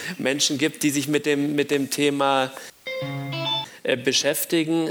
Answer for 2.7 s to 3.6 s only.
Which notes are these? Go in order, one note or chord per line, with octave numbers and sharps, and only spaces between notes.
C5
C#3
E4
A5